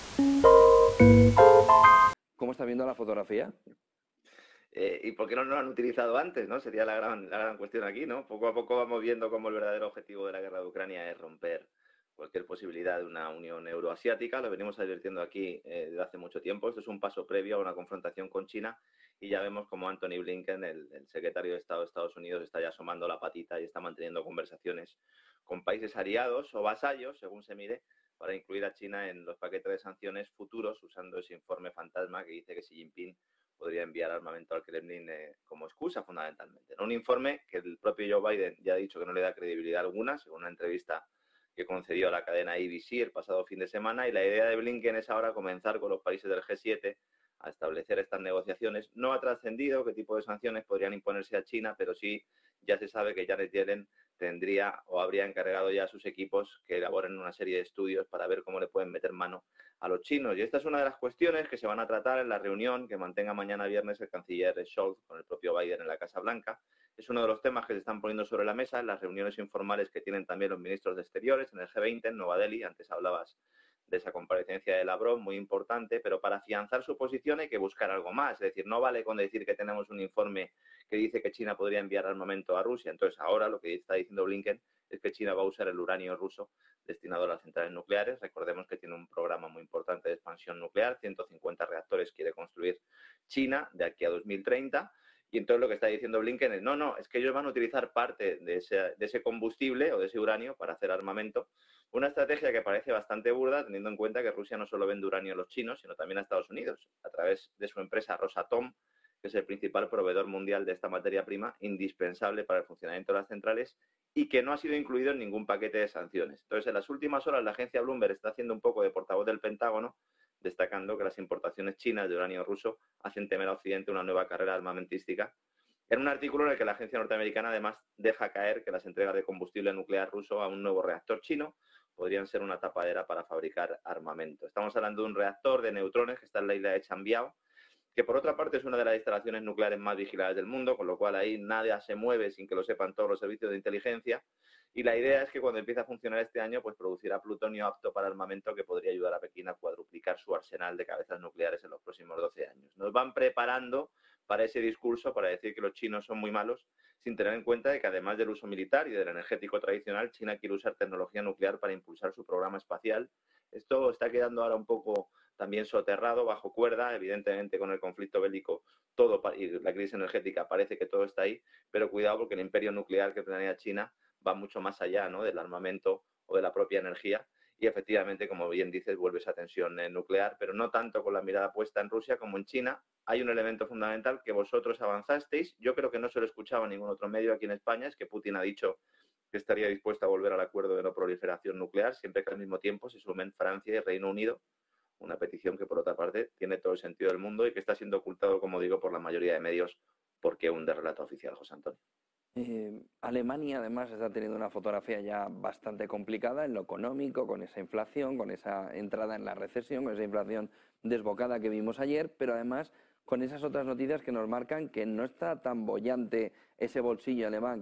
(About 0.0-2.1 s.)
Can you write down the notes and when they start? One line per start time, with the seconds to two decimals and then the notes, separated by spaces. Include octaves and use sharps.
0.19 C#4
0.44 G1 A#4 C5 D#5 B5 C6
1.00 A1 G#2 A#3 E4 B4 C#7
1.37 G#4 A4 C5 F5 A5 B5
1.68 E5 A5 B5 C6
1.84 C6 D#6 G6 C7